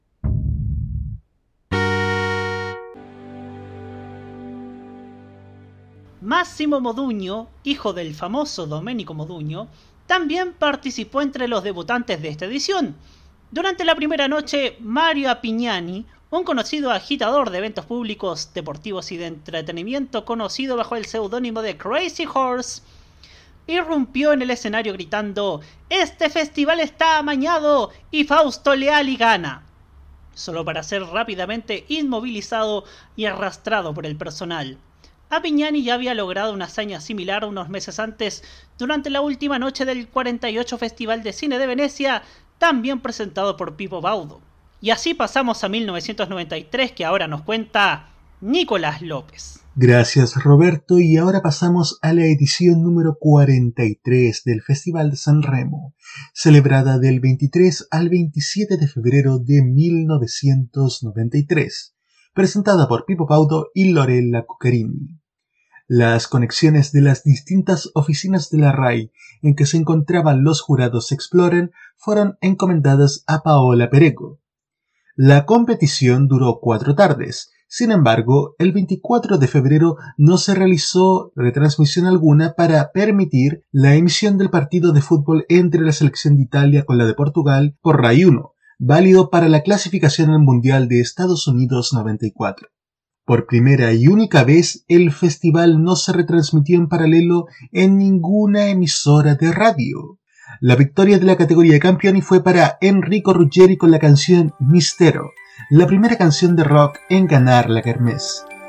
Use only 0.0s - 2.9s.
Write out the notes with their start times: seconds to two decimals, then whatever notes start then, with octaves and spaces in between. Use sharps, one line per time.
0.24 D1 G#1 C#2
1.72 G2 F#4 A#4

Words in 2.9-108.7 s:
Máximo Moduño, hijo del famoso Domenico Moduño, también participó entre los debutantes de esta edición. Durante la primera noche, Mario Apignani, un conocido agitador de eventos públicos, deportivos y de entretenimiento conocido bajo el seudónimo de Crazy Horse, irrumpió en el escenario gritando Este festival está amañado y Fausto Leal y gana. Solo para ser rápidamente inmovilizado y arrastrado por el personal. Apignani ya había logrado una hazaña similar unos meses antes durante la última noche del 48 Festival de Cine de Venecia, también presentado por Pipo Baudo. Y así pasamos a 1993 que ahora nos cuenta Nicolás López. Gracias Roberto y ahora pasamos a la edición número 43 del Festival de San Remo, celebrada del 23 al 27 de febrero de 1993, presentada por Pipo Paudo y Lorella Cuccarini. Las conexiones de las distintas oficinas de la RAI en que se encontraban los jurados Exploren fueron encomendadas a Paola Pereco. La competición duró cuatro tardes, sin embargo, el 24 de febrero no se realizó retransmisión alguna para permitir la emisión del partido de fútbol entre la selección de Italia con la de Portugal por RAI 1, válido para la clasificación al Mundial de Estados Unidos 94. Por primera y única vez, el festival no se retransmitió en paralelo en ninguna emisora de radio. La victoria de la categoría de campeón fue para Enrico Ruggeri con la canción Mistero, la primera canción de rock en ganar la Kermés,